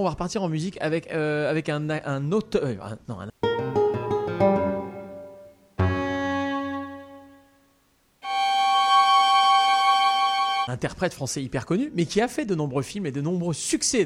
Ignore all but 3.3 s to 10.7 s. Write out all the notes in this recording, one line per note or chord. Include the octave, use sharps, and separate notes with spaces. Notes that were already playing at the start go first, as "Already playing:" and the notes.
A#4
C3
G#4
B2
G#4
F3
G3
F#2
F#2 C#4
G5 C#6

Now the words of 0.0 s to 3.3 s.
On va repartir en musique avec euh, avec un un auteur, euh, un, non, un